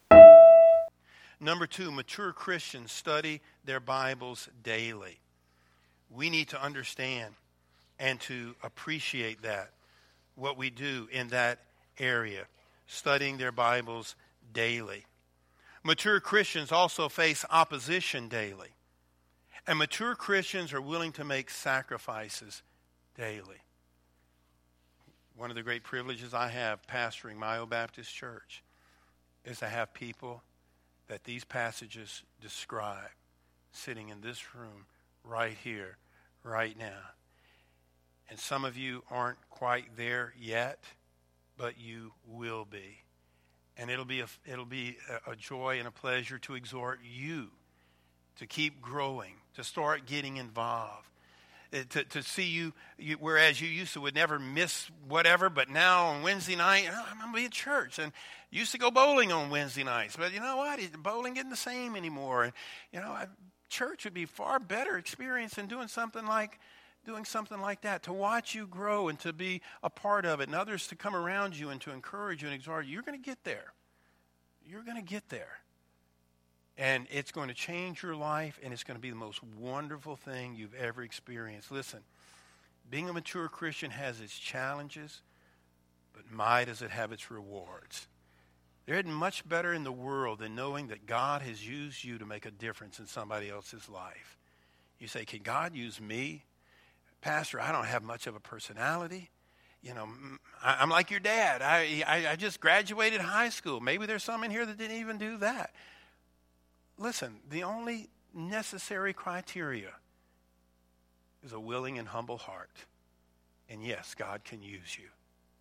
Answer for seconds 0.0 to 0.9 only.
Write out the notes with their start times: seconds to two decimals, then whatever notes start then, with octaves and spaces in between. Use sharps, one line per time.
0.11 E5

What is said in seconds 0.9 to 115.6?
Number two, mature Christians study their Bibles daily. We need to understand and to appreciate that, what we do in that area, studying their Bibles daily. Mature Christians also face opposition daily. And mature Christians are willing to make sacrifices daily. One of the great privileges I have pastoring Mayo Baptist Church is to have people that these passages describe sitting in this room right here, right now. And some of you aren't quite there yet, but you will be. And it'll be a, it'll be a joy and a pleasure to exhort you to keep growing, to start getting involved, uh, to, to see you, you, whereas you used to would never miss whatever, but now on Wednesday night, oh, I'm going to be at church. And used to go bowling on Wednesday nights, but you know what? Bowling isn't the same anymore. And, you know, I, church would be far better experience than doing something like doing something like that, to watch you grow and to be a part of it, and others to come around you and to encourage you and exhort you. You're going to get there. You're going to get there. And it's going to change your life, and it's going to be the most wonderful thing you've ever experienced. Listen, being a mature Christian has its challenges, but my, does it have its rewards. There isn't much better in the world than knowing that God has used you to make a difference in somebody else's life. You say, Can God use me? Pastor, I don't have much of a personality. You know, I'm like your dad. I, I, I just graduated high school. Maybe there's some in here that didn't even do that. Listen, the only necessary criteria is a willing and humble heart. And yes, God can use you